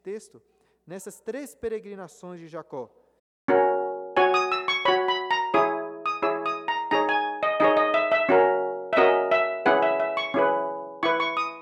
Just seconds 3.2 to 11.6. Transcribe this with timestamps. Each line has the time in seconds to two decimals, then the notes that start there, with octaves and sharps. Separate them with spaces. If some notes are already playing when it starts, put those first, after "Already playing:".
3.48 C#4 F#4 A#4
4.17 F#4 C#5 G#5
4.34 D#6
4.52 E6
4.68 C#6
4.85 C#5 B5
4.88 F#4
5.08 B5
5.31 A#5
5.54 E4 G#4 C#5 D#6
6.06 D#6
6.22 E4 G#4 C#5 E6
6.46 D#6
6.68 A#5
6.91 D#4 G#4 C#5 A#5
7.09 G#5
7.43 D#5
7.60 D#4 G#4 C#5 D#5
7.77 D#5
7.94 E5
8.12 E5
8.29 C#4 F#4 A#4
8.93 E5
8.97 C#4 F#4 A#4 D#5
9.31 E5
9.66 C#4 E4 G#4 B4 F#5
9.82 E5
10.00 E5
10.17 C#6
10.34 C#4 E4 G#4 B4
11.03 E4 B4 C#6
11.20 C#6
11.37 D#6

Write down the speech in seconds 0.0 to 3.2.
texto nessas três peregrinações de Jacó,